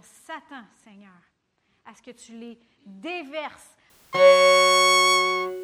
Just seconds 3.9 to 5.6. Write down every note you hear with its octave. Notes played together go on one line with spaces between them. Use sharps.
F#3 C#6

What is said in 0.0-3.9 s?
s'attend, Seigneur, à ce que tu les déverses